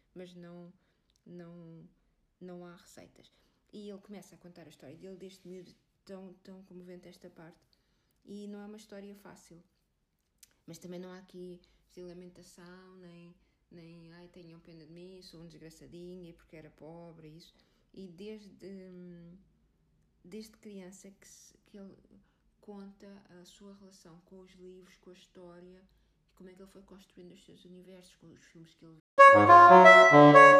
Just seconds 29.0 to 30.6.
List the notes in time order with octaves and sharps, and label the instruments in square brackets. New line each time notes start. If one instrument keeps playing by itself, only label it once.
[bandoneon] C#5
G#2
F4
F#3
E5
D3
C#5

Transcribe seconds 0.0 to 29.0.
mas não, não, não há receitas. E ele começa a contar a história dele deste miúdo tão, tão comovente esta parte. E não é uma história fácil. Mas também não há aqui de lamentação, nem, nem ai, tenham pena de mim, sou um desgraçadinho e porque era pobre, isso. E desde, desde criança que, se, que ele conta a sua relação com os livros, com a história, e como é que ele foi construindo os seus universos, com os filmes que ele